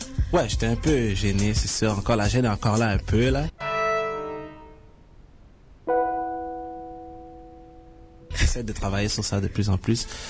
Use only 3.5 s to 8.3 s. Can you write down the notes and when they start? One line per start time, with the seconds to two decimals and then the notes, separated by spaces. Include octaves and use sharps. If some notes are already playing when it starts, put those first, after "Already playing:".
3.60 D3 G3 E5 A#5
4.13 D#4
5.87 E4 B4 F#5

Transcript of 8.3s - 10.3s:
J'essaie de travailler sur ça de plus en plus,